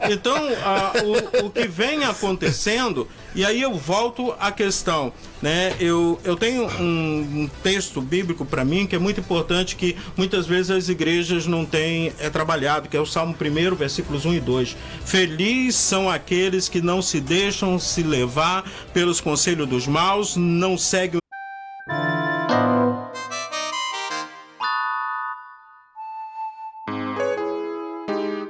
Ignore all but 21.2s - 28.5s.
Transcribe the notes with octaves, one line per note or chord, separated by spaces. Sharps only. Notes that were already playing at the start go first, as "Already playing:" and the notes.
G5
D3 E3 E4 F4 A6
A2 B3 D4 C5 D#5
C5
D5 E5
D#4 D5 D#5
B5 C6
G4 A#4
D#3 A#3 C5
A5 B5 C#6 D#6 F#6 A6
A5
G#2 C4
G#4 B4 C#5
E4 G#4
G#3 D#4 G4